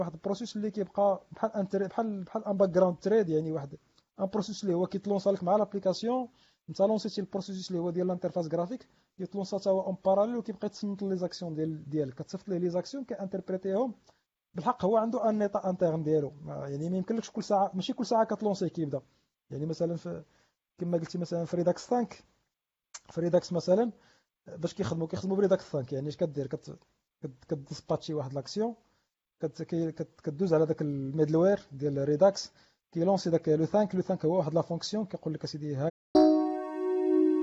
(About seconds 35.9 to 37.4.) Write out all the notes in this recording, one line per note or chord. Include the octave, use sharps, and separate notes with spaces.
D#4 F#4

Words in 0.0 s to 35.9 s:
واحد ال process اللي كيبقى بحال un بحال بحال un background thread يعني واحد un process اللي هو كيتلونسا لك مع l'application انت لونسيتي ال process اللي هو ديال ال interface graphique يتلونسا حتى هو en parallèle وكيبقى يتصنت les actions ديال ديالك. كتصيفط ليه les actions كانتربريتيهم بالحق هو عنده un état interne ديالو. يعني ما يمكنلكش كل ساعة ماشي كل ساعة كت lancer كيبدا. يعني مثلا في كما قلتي مثلا في Redux Thunk في Redux مثلا باش كيخدموا كيخدموا بريداكس 5 يعني اش كدير؟ كت ك dispatcher واحد l'action كدوز على داك ال middleware ديال Redux كي lancer داك le thunk le thunk هو واحد la fonction كيقول لك أسيدي ها